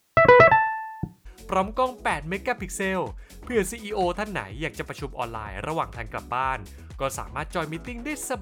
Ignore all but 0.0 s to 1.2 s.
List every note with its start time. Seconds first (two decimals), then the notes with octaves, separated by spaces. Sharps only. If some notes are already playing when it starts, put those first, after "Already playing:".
0.17 E5
0.28 B4
0.40 E5
0.52 A5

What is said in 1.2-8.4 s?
พร้อมกล้อง 8 เมกะพิกเซล เผื่อ CEO ท่านไหนอยากจะประชุมออนไลน์ระหว่างทางกลับบ้าน ก็สามารถ join meeting ได้